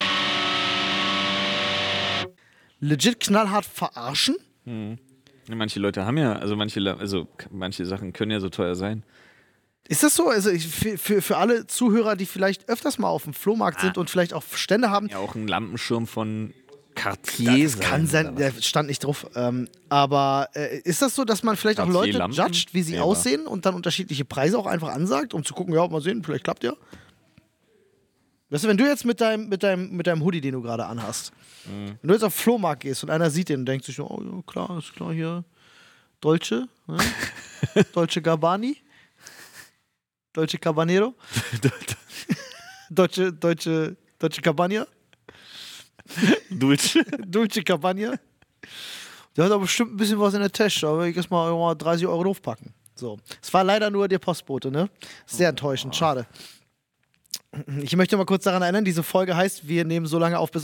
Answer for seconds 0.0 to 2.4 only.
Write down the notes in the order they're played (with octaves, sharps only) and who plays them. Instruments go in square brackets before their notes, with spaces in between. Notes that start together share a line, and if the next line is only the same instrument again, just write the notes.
[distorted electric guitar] G2 F#3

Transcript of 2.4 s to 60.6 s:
legit knallhart verarschen. Manche Leute haben ja, also manche, also manche Sachen können ja so teuer sein. Ist das so? Also ich, für, für, alle Zuhörer, die vielleicht öfters mal auf dem Flohmarkt sind und vielleicht auch Stände haben, Ja, auch ein Lampenschirm von Cartier. das kann sein, der stand nicht drauf. Ähm, aber äh, ist das so, dass man vielleicht auch Leute Cartier-Lampen? judgt, wie sie Selber. aussehen und dann unterschiedliche Preise auch einfach ansagt, um zu gucken, ja, mal sehen, vielleicht klappt ja? Weißt du, wenn du jetzt mit deinem, mit deinem, mit deinem Hoodie, den du gerade anhast, Mhm. wenn du jetzt auf den Flohmarkt gehst und einer sieht den und denkt sich, oh ja, klar, ist klar hier, Dolce, ne? Dolce Gabbani, Dolce Cabanero, Deutsche, Deutsche, Deutsche Cabana. Dulce. Dulce Cabana. Der hat aber bestimmt ein bisschen was in der Tasche, aber ich erstmal mal 30 Euro draufpacken. So. Es war leider nur der Postbote, ne? Sehr enttäuschend, schade. Ich möchte mal kurz daran erinnern, diese Folge heißt, wir nehmen so lange auf, bis